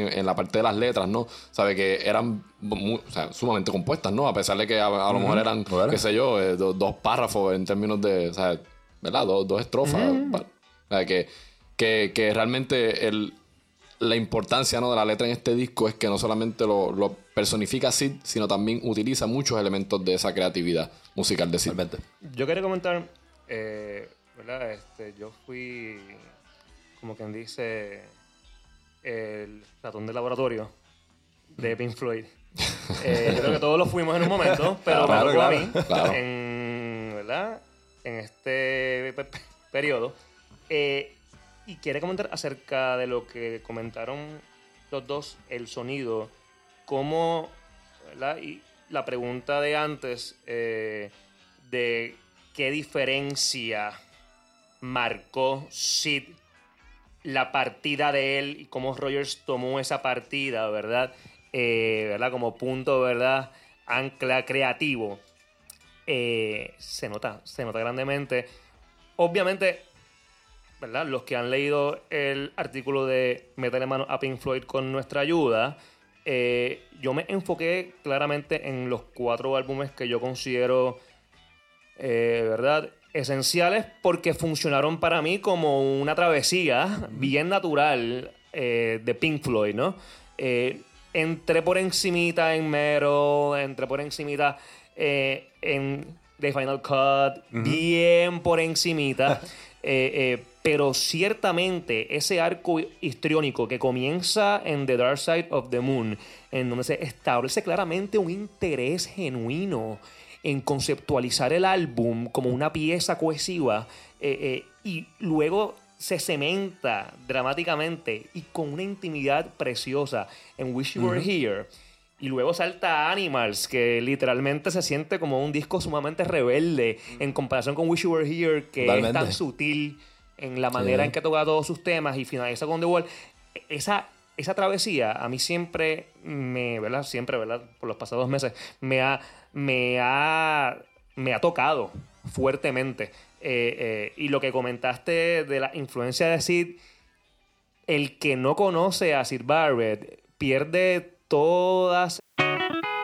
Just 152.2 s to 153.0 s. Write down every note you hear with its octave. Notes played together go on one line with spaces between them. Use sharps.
D3 F#4 C#5 D#5
E4 F#4
D4 E4
G#4 B4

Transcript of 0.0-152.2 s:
en, en la parte de las letras, ¿no? Sabe que eran mu- o sea, sumamente compuestas, ¿no? A pesar de que a, a lo mejor eran, qué sé yo, eh, do- dos párrafos en términos de, o sea, ¿verdad? Dos, dos estrofas. o sea, que, que, que realmente el, la importancia ¿no? de la letra en este disco es que no solamente lo, lo personifica Sid, sino también utiliza muchos elementos de esa creatividad musical de Sid. Yo quería comentar, eh, ¿verdad? Este, yo fui, como quien dice, el ratón de laboratorio de Pink Floyd. Eh, yo creo que todos lo fuimos en un momento, pero Claro, me tocó a claro, mí, claro. en, ¿verdad? En este pe- pe- periodo. Eh, y quería comentar acerca de lo que comentaron los dos, el sonido, cómo, ¿verdad? Y la pregunta de antes, eh, de qué diferencia marcó Sid la partida de él y cómo Rogers tomó esa partida, ¿verdad? Eh, ¿verdad? Como punto, ¿verdad? Ancla creativo. Eh, se nota, se nota grandemente. Obviamente, ¿verdad? Los que han leído el artículo de Meterle mano a Pink Floyd con nuestra ayuda, eh, yo me enfoqué claramente en los cuatro álbumes que yo considero, ¿verdad? Esenciales porque funcionaron para mí como una travesía bien natural eh, de Pink Floyd, ¿no? Eh, entré por encimita en Metal, entré por encimita eh, en The Final Cut, bien por encimita. Pero ciertamente ese arco histriónico que comienza en The Dark Side of the Moon, en donde se establece claramente un interés genuino en conceptualizar el álbum como una pieza cohesiva eh, eh, y luego se cementa dramáticamente y con una intimidad preciosa en Wish You Were Here. Y luego salta Animals, que literalmente se siente como un disco sumamente rebelde en comparación con Wish You Were Here, que es tan sutil en la manera Sí. en que toca todos sus temas y finaliza con The Wall. Esa, esa travesía a mí siempre me, ¿verdad? Siempre, ¿verdad? Por los pasados meses, me ha, me ha, me ha tocado fuertemente. Eh, eh, y lo que comentaste de la influencia de Sid, el que no conoce a Sid Barrett pierde todas